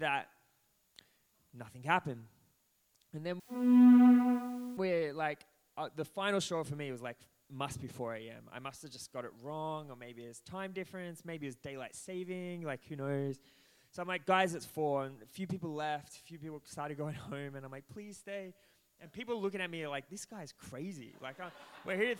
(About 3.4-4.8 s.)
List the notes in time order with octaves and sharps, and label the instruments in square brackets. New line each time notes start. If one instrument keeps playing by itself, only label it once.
[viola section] B3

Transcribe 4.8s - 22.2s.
we're like, uh, the final straw for me was like, must be 4 a.m. I must have just got it wrong, or maybe it's time difference, maybe it's daylight saving, like who knows. So I'm like, guys, it's 4. And a few people left, a few people started going home, and I'm like, please stay. And people looking at me are like, this guy's crazy. Like, uh, we're here at